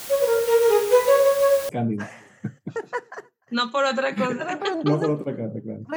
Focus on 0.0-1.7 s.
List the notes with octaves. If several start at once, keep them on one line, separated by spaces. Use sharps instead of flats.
C#5
B4
A#4
A#4
A#4
G#4
B4
C#5
C#5
C#5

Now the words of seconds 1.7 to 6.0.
cándidas. No por otra cosa. no por otra cosa, claro.